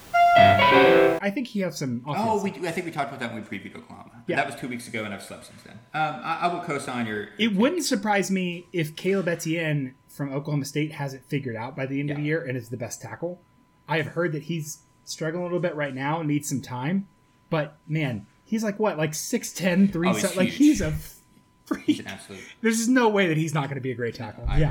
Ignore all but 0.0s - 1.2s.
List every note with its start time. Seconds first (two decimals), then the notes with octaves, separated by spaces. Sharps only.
0.14 F5
0.36 G2 B2 E5
0.59 C#5 B5
0.72 F#3 C4 C#4 G4 C5 F#5
0.85 E3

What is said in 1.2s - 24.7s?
I think he has some. oh, we, I think we talked about that when we previewed Oklahoma. Yeah. That was two weeks ago, and I've slept since then. Um, I, I will co-sign your. It wouldn't surprise me if Caleb Etienne from Oklahoma State has it figured out by the end of the year and is the best tackle. I have heard that he's struggling a little bit right now and needs some time. But man, he's like what, like 6'10", 3 Oh, he's like he's a He's freak. an absolute. There's just no way that he's not going to be a great tackle. I yeah.